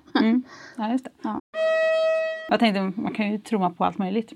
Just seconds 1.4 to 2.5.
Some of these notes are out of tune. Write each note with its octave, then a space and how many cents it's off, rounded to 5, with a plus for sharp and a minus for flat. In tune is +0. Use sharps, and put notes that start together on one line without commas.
E5 -45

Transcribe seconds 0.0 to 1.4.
Mm. Ja, just det. Ja.